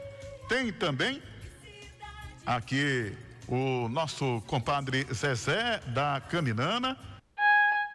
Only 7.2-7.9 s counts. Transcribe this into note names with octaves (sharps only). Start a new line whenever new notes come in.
G#5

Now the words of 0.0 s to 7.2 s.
Tem também aqui o nosso compadre Zezé da Caminana,